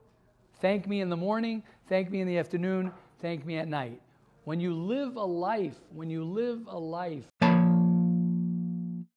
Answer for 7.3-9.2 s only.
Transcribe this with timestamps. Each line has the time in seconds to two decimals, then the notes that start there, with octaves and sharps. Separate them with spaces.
7.41 F3 A#3 C#5 A5 B5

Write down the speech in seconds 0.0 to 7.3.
Thank me in the morning, thank me in the afternoon, thank me at night. When you live a life, when you live a life